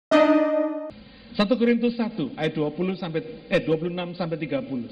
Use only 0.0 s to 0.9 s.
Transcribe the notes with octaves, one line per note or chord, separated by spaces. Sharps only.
D4 D#4 D#5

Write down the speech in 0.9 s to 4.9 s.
1 Korintus 1 ayat 20 sampai eh 26 sampai 30.